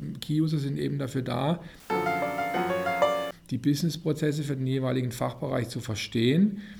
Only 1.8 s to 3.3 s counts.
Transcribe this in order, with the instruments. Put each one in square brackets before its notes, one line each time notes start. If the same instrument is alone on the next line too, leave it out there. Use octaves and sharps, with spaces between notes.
[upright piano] F#2 D3 F3 A4
F5
D5
F5
F#2 F3 F#5
C#5
F5
D5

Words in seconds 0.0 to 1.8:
Key-User sind eben dafür da,